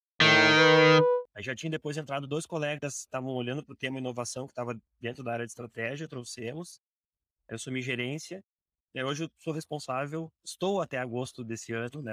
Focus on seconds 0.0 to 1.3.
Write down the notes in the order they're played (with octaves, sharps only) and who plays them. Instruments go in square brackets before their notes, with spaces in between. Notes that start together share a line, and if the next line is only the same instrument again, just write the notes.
[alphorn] A2 [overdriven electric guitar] D#3
[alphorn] B4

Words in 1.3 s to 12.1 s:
Aí já tinha depois entrado dois colegas que estavam olhando para o tema inovação, que estava dentro da área de estratégia, trouxemos. Aí eu assumi gerência. E hoje eu sou responsável, estou até agosto desse ano, né?